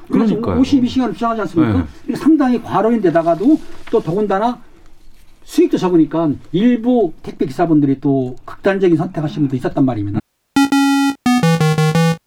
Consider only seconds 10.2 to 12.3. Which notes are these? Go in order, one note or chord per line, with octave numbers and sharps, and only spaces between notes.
C#4
C#4
B3
E3
D#3
D#3
E3